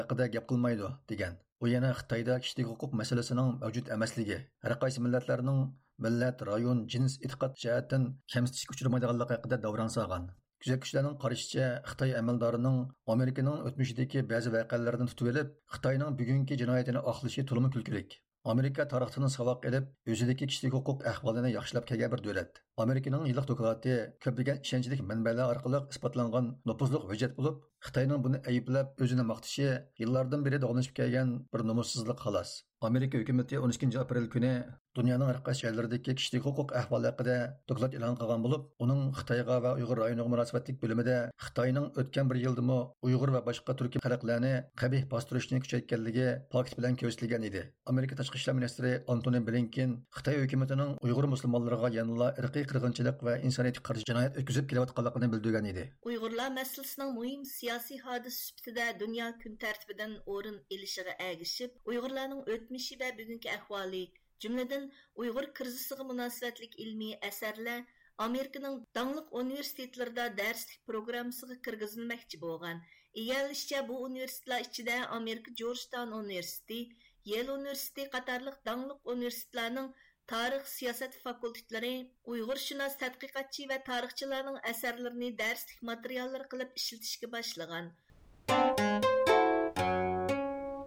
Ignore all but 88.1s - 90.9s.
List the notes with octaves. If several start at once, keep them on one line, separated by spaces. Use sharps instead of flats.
B3 C4 D4
G#3
C5
E4 F#4 A4
F#2 F#3
C#4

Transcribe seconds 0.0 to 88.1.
haqida gap qilmaydi degan. U yana Xitoyda kishilik huquq masalasining mavjud emasligi, har qaysi millatlarning millat, rayon, jins, e'tiqod jihatdan kamsitishga uchramaydiganligi haqida davron solgan. Kuzatuvchilarning qarashicha, Xitoy amaldorining Amerikaning o'tmishidagi ba'zi voqealardan tutib olib, Xitoyning bugungi jinoyatini oqlashi to'liq kulkilik. Amerika tarixini savoq qilib o'zidagi kishilik huquq ahvolini yaxshilab kelgan bir davlat. Amerikaning yillik doklati ko'plagan ishonchli manbalar orqali isbotlangan nopuzliq hujjat bo'lib, Xitoyning buni ayblab o'zini maqtishi yillardan beri davomlashib kelgan bir nomussizlik xolos. Америка үкіметі 12 aprel күні дүниенің һәр кайсы шәһәрләрендәге құқық хукук әхвалы хакында доклад элан кылган булып, оның Қытайға ва Уйгыр районыга мөнәсәбәтлек билимидә Хитаенның өткән бер елдымы Уйгыр ва башка төрки халыкларны кабих бастырышны күчәйткәнлеге факт белән күрсәтелгән еді. Америка ташкы эшләр министры Антони Блинкен Хитаи хөкүмәтенең Уйгыр мусламанларга яныла ирқи кыргынчылык ва инсаниятка каршы җинаять үткәзеп киләткәнлыгын белдергән еді. Уйгырлар мәсьәләсенең мөһим сиясәт хадис сүптидә дөнья көн тәртибеннән орын элишегә әгишеп, уйгырларның ئۆتمۈشى ۋە بۈگۈنكى ئەھۋالى، جۈملىدىن ئۇيغۇر كىرىزىسىغا مۇناسىۋەتلىك ئىلمىي ئەسەرلەر ئامېرىكىنىڭ داڭلىق ئۇنىۋېرسىتېتلىرىدا دەرسلىك پروگراممىسىغا كىرگۈزۈلمەكچى بولغان. ئىگەلىشىچە بۇ ئۇنىۋېرسىتېتلار ئىچىدە ئامېرىكا جورجتاون Universiteti, يېل ئۇنىۋېرسىتېتى قاتارلىق tarix siyosat fakultetlari uyg'urshunos tadqiqotchi va tarixchilarning asarlarini darslik materiallar qilib ishlatishga boshlagan